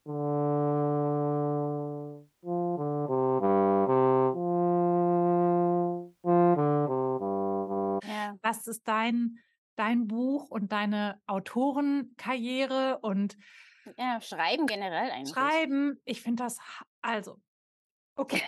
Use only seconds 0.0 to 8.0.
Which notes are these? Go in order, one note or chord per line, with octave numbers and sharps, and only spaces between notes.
D3
F3
D3
C3
G2
C3
F3
F3
D3
C3
G2
G2